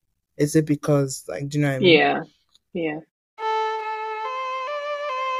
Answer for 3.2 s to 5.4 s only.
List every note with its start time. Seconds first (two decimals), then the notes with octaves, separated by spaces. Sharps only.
3.40 A4
3.82 A4
4.25 C5
4.67 D5
5.09 C5